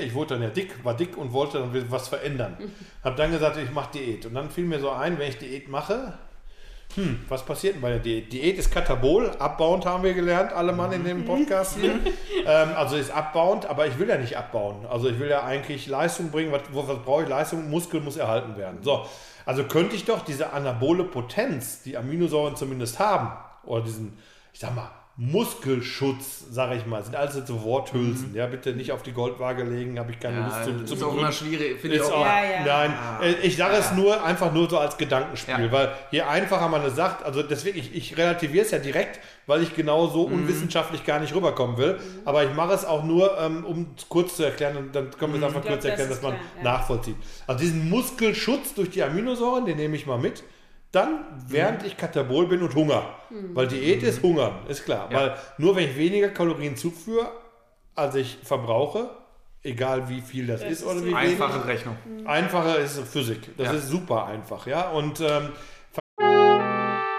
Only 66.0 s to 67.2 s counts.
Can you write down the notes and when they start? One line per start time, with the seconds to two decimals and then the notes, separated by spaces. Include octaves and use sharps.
66.20 B2 G#3 B3 F#4 G#4
66.57 G4 A4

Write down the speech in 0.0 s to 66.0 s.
Ich wurde dann ja dick, war dick und wollte dann was verändern. habe dann gesagt, ich mache Diät. Und dann fiel mir so ein, wenn ich Diät mache, hm, was passiert denn bei der Diät? Diät ist katabol, abbauend haben wir gelernt, alle Mann in dem Podcast hier. ähm, also ist abbauend, aber ich will ja nicht abbauen. Also ich will ja eigentlich Leistung bringen. Was, was brauche ich? Leistung, Muskel muss erhalten werden. So, also könnte ich doch diese anabole Potenz, die Aminosäuren zumindest haben, oder diesen, ich sag mal, Muskelschutz, sage ich mal, sind alles so Worthülsen. Mhm. Ja, bitte nicht auf die Goldwaage legen, habe ich keine ja, Lust zu. ist auch immer schwierig, finde ich auch. ja, ja. Nein, ah. Äh, ich sage es nur einfach nur so als Gedankenspiel, weil je einfacher man es sagt, also deswegen, ich, ich relativiere es ja direkt, weil ich genau so mhm. unwissenschaftlich gar nicht rüberkommen will. Mhm. Aber ich mache es auch nur, ähm, um kurz zu erklären, und dann können wir es mhm. einfach kurz erklären, das dass man klar, nachvollzieht. Also diesen Muskelschutz durch die Aminosäuren, den nehme ich mal mit. Dann, während mhm. ich katabol bin und Hunger. Mhm. Weil Diät ist Hungern, ist klar. Ja. Weil nur wenn ich weniger Kalorien zuführe, als ich verbrauche, egal wie viel das, das ist, oder wie Einfache wenig, Rechnung. Mhm. Einfache ist Physik. Das ja. ist super einfach, ja. Und ähm,